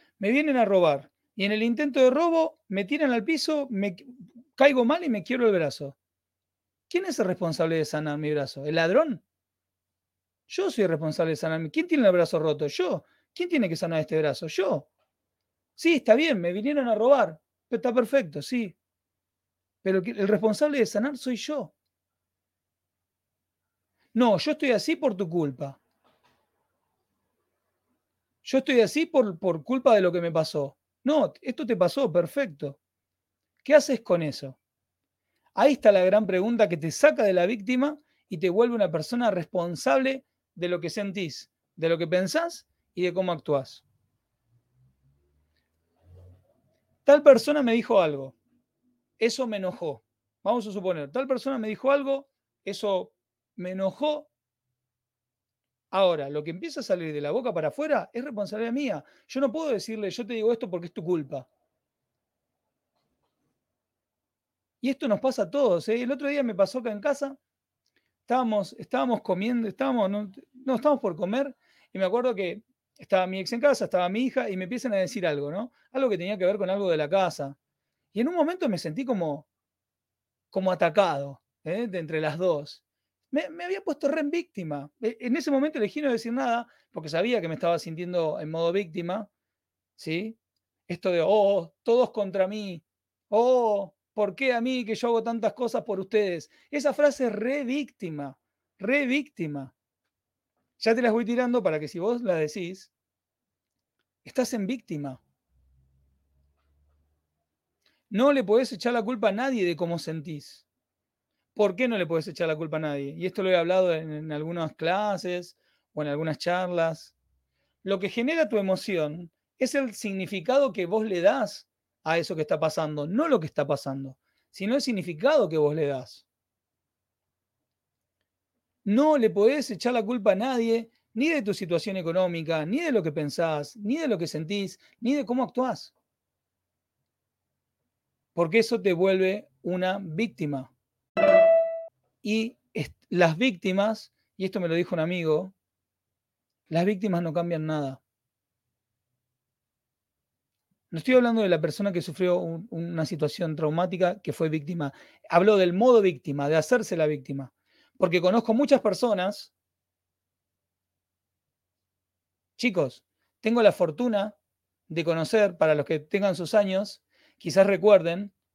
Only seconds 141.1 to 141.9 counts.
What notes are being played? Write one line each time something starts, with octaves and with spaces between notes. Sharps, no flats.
E5
D5
E5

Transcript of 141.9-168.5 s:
Y las víctimas, y esto me lo dijo un amigo, las víctimas no cambian nada. No estoy hablando de la persona que sufrió una situación traumática que fue víctima. Hablo del modo víctima, de hacerse la víctima. Porque conozco muchas personas. Chicos, tengo la fortuna de conocer, para los que tengan sus años, quizás recuerden